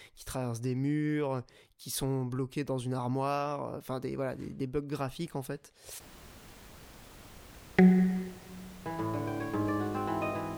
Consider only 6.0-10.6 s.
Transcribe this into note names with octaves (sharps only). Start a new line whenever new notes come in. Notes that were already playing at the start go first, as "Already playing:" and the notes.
F#3
E3
A2
D3
G5
C#5
G#2
D5
F#4
C4
E3
D#5
E3